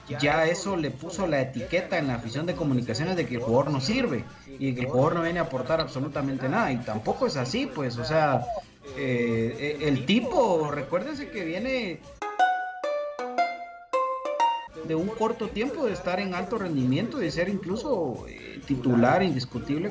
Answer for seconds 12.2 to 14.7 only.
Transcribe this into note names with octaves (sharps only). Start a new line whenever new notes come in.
G#4
F#5
D5
B3
F5
C5
D5
A#5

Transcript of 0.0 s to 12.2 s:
ya eso le puso la etiqueta en la afición de comunicaciones de que el jugador no sirve y que el jugador no viene a aportar absolutamente nada. Y tampoco es así, pues, o sea, eh, el tipo, recuérdense que viene